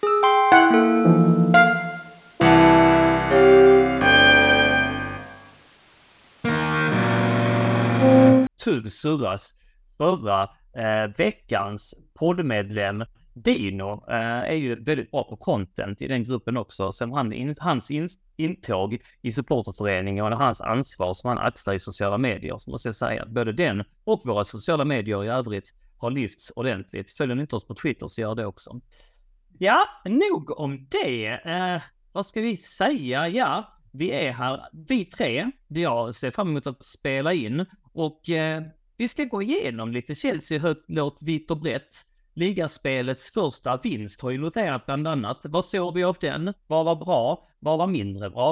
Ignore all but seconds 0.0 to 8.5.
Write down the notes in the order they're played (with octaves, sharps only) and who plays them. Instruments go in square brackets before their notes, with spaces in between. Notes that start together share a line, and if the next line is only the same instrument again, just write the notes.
[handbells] G#4 E6
G5 C6
[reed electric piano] E4 [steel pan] F#5
[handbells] A#3 A4
[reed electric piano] E3 F3 D#4
[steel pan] F5
[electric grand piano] C2 E3 F#5 [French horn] E4 [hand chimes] B4 A5
[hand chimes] C4 C#5 [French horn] G4 [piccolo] F5
[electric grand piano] G1 [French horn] D2 [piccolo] G5
[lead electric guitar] D#3 A#3
A#2 F#3
[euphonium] C4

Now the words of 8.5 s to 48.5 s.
tugg surras. Förra eh, veckans poddmedlem Dino eh, är ju väldigt bra på content i den gruppen också. Sen han, in, hans in, intåg i supporterföreningen och hans ansvar som han axlar i sociala medier så måste jag säga att både den och våra sociala medier i övrigt har lyfts ordentligt. Följer ni inte oss på Twitter så gör det också. Ja, nog om det. Eh, vad ska vi säga? Ja, vi är här, vi tre. Jag ser fram emot att spela in och eh, vi ska gå igenom lite Chelsea högt, lågt, vitt och brett. Ligaspelets första vinst har ju noterat bland annat. Vad såg vi av den? Vad var bra? Vad var mindre bra?